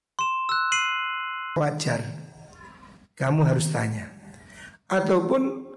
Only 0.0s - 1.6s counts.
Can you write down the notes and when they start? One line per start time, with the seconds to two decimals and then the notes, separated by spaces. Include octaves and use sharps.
0.19 C6 E7
0.49 E6 F#6
0.72 C7 D#7 F#7